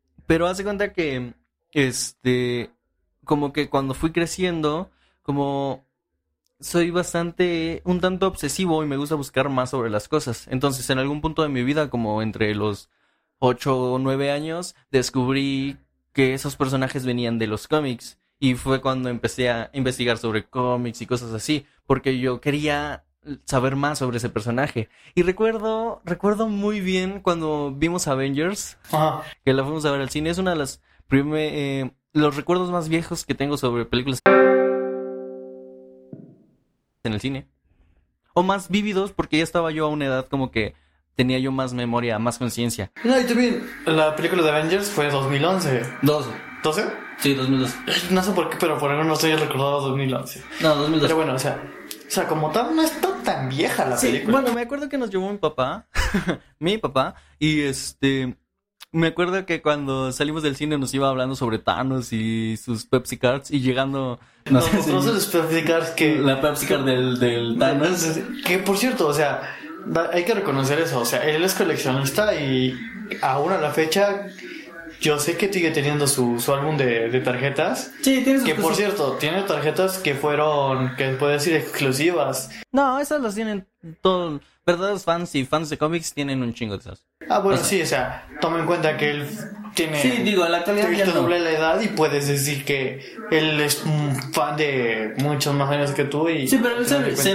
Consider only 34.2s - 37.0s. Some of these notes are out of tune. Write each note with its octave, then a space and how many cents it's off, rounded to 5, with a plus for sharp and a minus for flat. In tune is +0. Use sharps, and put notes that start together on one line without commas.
G3 -20 C4 +0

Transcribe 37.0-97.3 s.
en el cine. O más vívidos, porque ya estaba yo a una edad como que tenía yo más memoria, más conciencia. No, y también la película de Avengers fue 2011. Dos. ¿12? Sí, 2002. No sé por qué, pero por algún no estoy recordado 2011. No, 2002. Pero bueno, o sea, o sea, como tal, no está tan vieja la Sí, película. bueno, me acuerdo que nos llevó mi papá, mi papá, y este, me acuerdo que cuando salimos del cine nos iba hablando sobre Thanos y sus Pepsi Cards y llegando, no, no, sé no, si- no les puede explicar que... la Pepsi Card del, del Thanos. Que por cierto, o sea, da- hay que reconocer eso. O sea, él es coleccionista y aún a la fecha, yo sé que sigue teniendo su, su álbum de, de tarjetas. Sí, tienes Que por cierto, tiene tarjetas que fueron, que puedo decir, exclusivas. No, esas las tienen todos, verdaderos fans y fans de cómics tienen un chingo de esas. Ah, bueno, sí, o sea, toma en cuenta que él tiene. Sí, digo, en la actualidad ya no. doble la edad y puedes decir que él es un fan de muchos más años que tú. Y Sí, pero él se, se